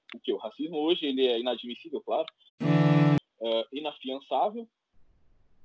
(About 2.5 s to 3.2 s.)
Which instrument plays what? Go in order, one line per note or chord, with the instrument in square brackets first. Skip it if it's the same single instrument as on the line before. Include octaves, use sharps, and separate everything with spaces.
[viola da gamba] D3 E3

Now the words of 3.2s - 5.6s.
é, inafiançável,